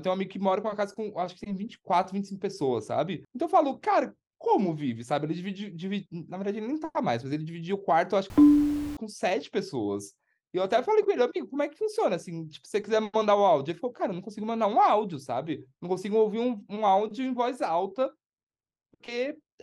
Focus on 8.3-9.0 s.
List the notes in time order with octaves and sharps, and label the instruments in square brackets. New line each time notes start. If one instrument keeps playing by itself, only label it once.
[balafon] D4